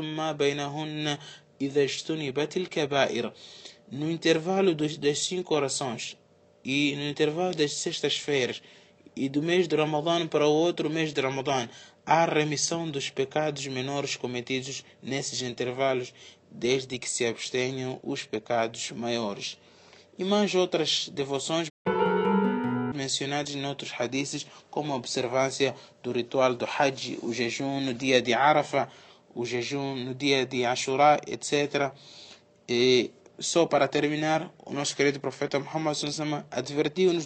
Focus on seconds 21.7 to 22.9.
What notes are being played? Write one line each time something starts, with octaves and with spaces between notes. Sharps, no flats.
F#3 A4 B4
G#4 A#4
F#3
A4
G3 G#4 A#4
B3
B2